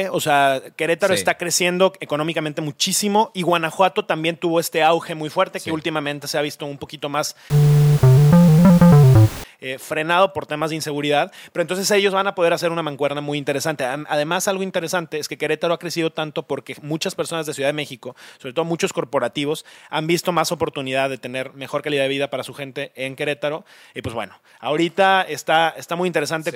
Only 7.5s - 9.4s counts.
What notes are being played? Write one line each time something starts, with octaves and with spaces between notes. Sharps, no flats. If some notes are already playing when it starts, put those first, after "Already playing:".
Already playing: D3
C3
D3
F3
D#3
F3
G3
F3
F3
D3
C3
A2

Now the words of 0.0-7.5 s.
¿eh? O sea, Querétaro Sí. está creciendo económicamente muchísimo y Guanajuato también tuvo este auge muy fuerte Sí. que últimamente se ha visto un poquito más